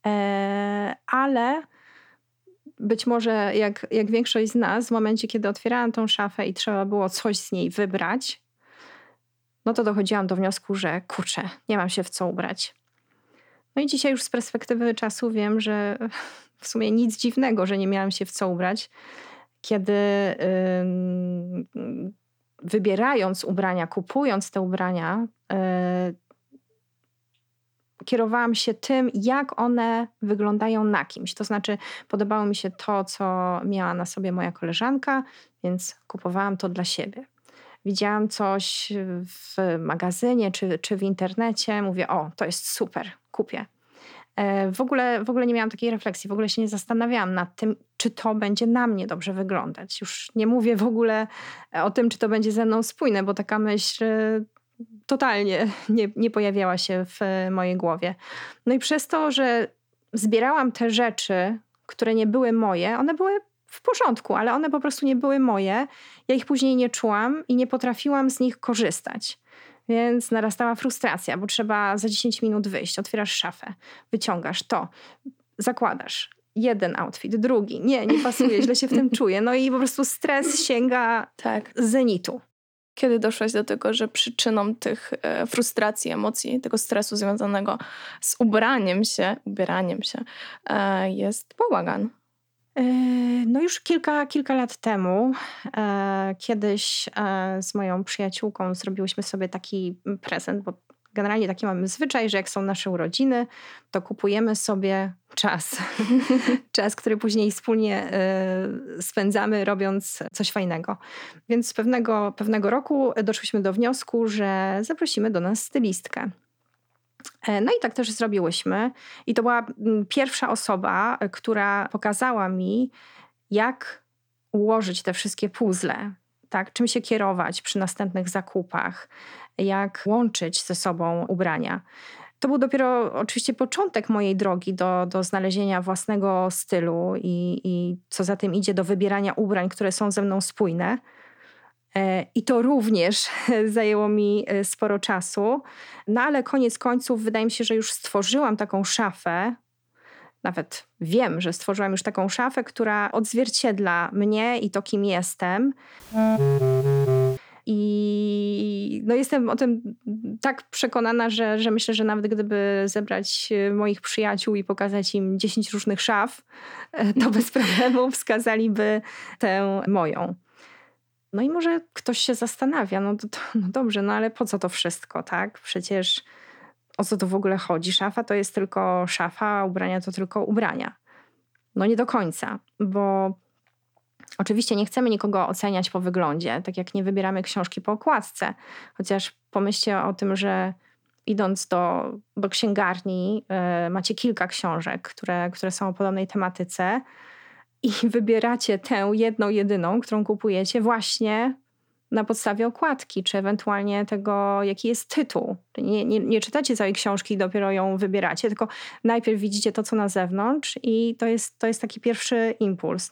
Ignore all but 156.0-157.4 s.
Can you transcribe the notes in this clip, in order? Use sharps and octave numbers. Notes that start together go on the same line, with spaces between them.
A3
C#3
C3
C#3
C3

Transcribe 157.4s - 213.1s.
I no jestem o tym tak przekonana, że, że myślę, że nawet gdyby zebrać moich przyjaciół i pokazać im 10 różnych szaf, to bez problemu wskazaliby tę moją. No i może ktoś się zastanawia, no, to, no dobrze, no ale po co to wszystko, tak? Przecież o co to w ogóle chodzi? Szafa to jest tylko szafa, ubrania to tylko ubrania. No nie do końca, bo oczywiście nie chcemy nikogo oceniać po wyglądzie, tak jak nie wybieramy książki po okładce. Chociaż pomyślcie o tym, że idąc do, do księgarni, yy, macie kilka książek, które, które są o podobnej tematyce i wybieracie tę jedną, jedyną, którą kupujecie właśnie na podstawie okładki, czy ewentualnie tego, jaki jest tytuł. Nie, nie, nie, czytacie całej książki i dopiero ją wybieracie, tylko najpierw widzicie to, co na zewnątrz i to jest, to jest taki pierwszy impuls.